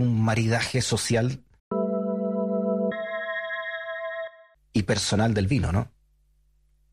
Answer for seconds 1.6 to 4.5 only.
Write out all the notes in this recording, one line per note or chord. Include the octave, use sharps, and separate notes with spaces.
G3 A3 B4 E5
E5 C6 G#6 A#6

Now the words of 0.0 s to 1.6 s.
un maridaje social